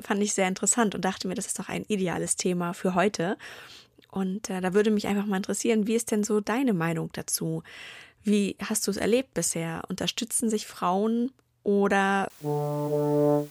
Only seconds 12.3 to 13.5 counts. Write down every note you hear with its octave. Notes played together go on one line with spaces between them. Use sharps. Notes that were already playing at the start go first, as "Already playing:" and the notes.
D3
D3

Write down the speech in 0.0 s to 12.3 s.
fand ich sehr interessant und dachte mir, das ist doch ein ideales Thema für heute. Und äh, da würde mich einfach mal interessieren, wie ist denn so deine Meinung dazu? Wie hast du es erlebt bisher? Unterstützen sich Frauen oder